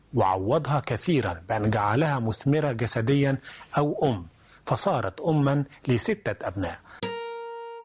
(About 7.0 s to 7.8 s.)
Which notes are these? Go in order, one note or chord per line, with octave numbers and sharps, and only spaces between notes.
A#4